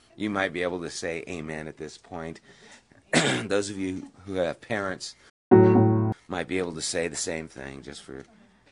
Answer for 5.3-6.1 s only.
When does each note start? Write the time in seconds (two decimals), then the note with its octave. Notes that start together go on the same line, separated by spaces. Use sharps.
5.51 A2 F#3
5.75 A2